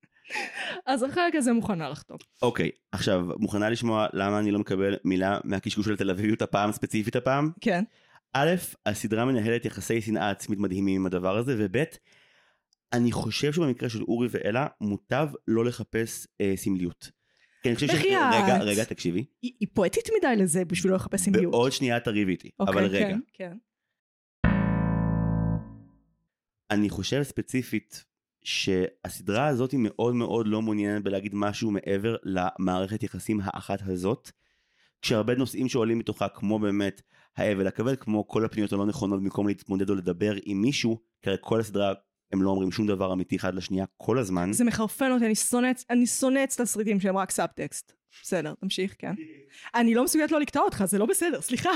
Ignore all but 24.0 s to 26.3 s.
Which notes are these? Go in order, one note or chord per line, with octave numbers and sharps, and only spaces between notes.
A1 G3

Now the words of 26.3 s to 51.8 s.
אני חושב ספציפית שהסדרה הזאת היא מאוד מאוד לא מעוניינת בלהגיד משהו מעבר למערכת יחסים האחת הזאת. כשהרבה נושאים שעולים מתוכה, כמו באמת האבל הכבד, כמו כל הפניות הלא נכונות במקום להתמודד או לדבר עם מישהו, כי הרי כל הסדרה הם לא אומרים שום דבר אמיתי אחד לשנייה כל הזמן. זה מחרפן אותי, אני שונאת, אני שונאת את התסריטים שהם רק סאבטקסט. בסדר, תמשיך, כן. אני לא מסוגלת לא לקטוע אותך, זה לא בסדר, סליחה.